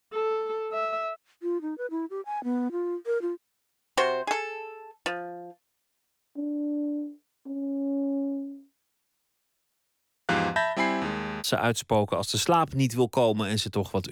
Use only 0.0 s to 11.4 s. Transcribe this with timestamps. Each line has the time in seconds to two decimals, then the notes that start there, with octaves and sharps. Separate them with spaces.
0.13 A4
0.72 E5
1.43 F4
1.61 D#4
1.78 B4
1.91 E4
2.10 G4
2.26 G#5
2.44 B3
2.72 F4
3.06 A#4
3.22 F4
3.97 C3 F#4 C5
4.27 G#4 A4
5.06 F3
6.36 D4
7.47 C#4
10.29 E2 G#2 F3 G4 F5 F#6
10.56 E5 A5 B5 G6 A6 A#6
10.76 G3 C4 E4 G#5 B5 C7
11.02 D#2 G#3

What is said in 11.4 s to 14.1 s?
ze uitspoken als de slaap niet wil komen en ze toch wat